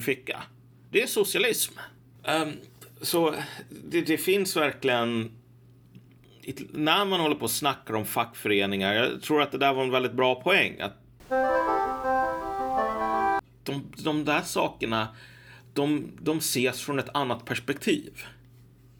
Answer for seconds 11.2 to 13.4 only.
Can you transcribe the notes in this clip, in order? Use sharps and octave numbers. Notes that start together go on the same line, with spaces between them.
C4 C5
D5
E4
C5
G4 A4
C4
C4 C5
E4
G4
C4
A3 D5
E5
E4
G5
G4 G5